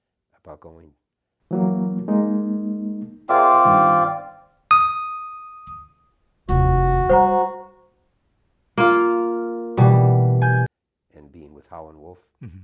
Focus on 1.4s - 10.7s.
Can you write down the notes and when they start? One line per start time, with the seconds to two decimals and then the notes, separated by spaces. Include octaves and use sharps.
1.51 E3 F#3 A#3
2.08 G#3 A#3 D#4
3.29 C4 F4 G#4 A#4 D5 E5
3.65 G2 D#3
4.71 D#6
6.49 F1 D#2 F#4
7.09 G3 C5 F#5 A#5
8.78 A#3 F4
9.77 B2 E3 G3
10.42 G#5 G6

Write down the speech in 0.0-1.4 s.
about going